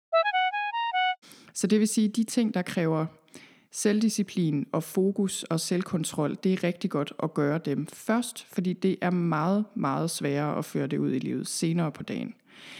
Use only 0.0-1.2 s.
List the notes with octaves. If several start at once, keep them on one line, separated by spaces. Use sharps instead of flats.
E5
G#5
F#5
G#5
A#5
F#5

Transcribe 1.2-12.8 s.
Så det vil sige, de ting, der kræver selvdisciplin og fokus og selvkontrol, det er rigtig godt at gøre dem først, fordi det er meget, meget sværere at føre det ud i livet senere på dagen.